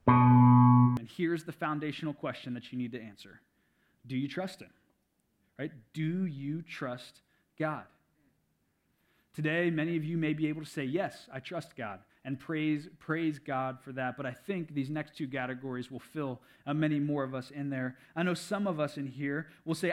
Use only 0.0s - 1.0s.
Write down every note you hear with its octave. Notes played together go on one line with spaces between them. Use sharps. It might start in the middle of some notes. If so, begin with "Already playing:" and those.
B2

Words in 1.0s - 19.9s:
And here's the foundational question that you need to answer Do you trust him? Right? Do you trust God? Today, many of you may be able to say, Yes, I trust God, and praise, praise God for that. But I think these next two categories will fill uh, many more of us in there. I know some of us in here will say,